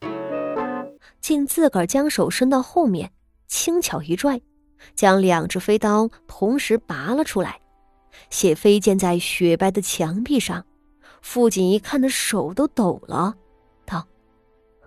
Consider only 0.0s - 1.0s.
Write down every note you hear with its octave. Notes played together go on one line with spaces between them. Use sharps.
C#3 F#3 A3 D#4 E4
D4 B4 D#5 E7
B3 A4 C5 A5